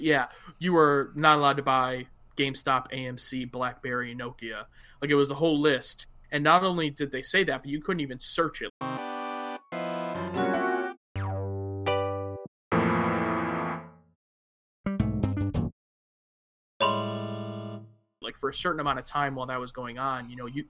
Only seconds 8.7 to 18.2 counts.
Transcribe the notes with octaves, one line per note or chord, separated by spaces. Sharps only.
C3 D#3 C4 C#6
B3 D4 G4
F3 B3 E4 C5 D#5
F#2 E3 F3 C5
B2 F#3 G3 A#3 C4 C#4 F4 F#4
A#3 G4 E5 F#5
G2
G4 B4 D5
F2 A2 E3 F3 A#3
G3
B1 G#2 A3
G2 C4
G2 D4
D#1 G#1 F#2 A#2
A2 G3 G#3 C#5 B5 C6